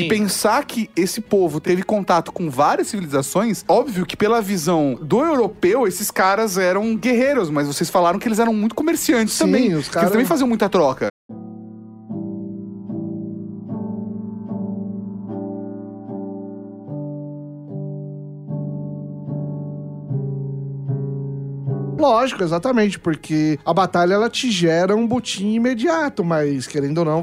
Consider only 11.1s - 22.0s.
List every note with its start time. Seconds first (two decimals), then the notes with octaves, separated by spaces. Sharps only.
11.29 A2 F#3 B3
12.09 A1 G2 E3
12.89 A1 G2 E3
13.68 A1 G2 F#3 A3
14.48 A1 G2 F#3 A3
15.27 A2 G3 D4
16.08 A2 G3 D4
16.87 D3 G3 B3 D4
17.68 D3 G3 B3 D4
18.48 G2 D3 F#3 A3 C#4
19.27 G2 D3 F#3 A3 C#4
20.08 E2 C#3 G3
20.87 E2 C#3 G3
21.67 C#3 G3 B3 D4 F#4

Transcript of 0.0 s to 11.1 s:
E pensar que esse povo teve contato com várias civilizações, óbvio que pela visão do europeu, esses caras eram guerreiros, mas vocês falaram que eles eram muito comerciantes Sim, também. os que caras- eles também faziam muita troca.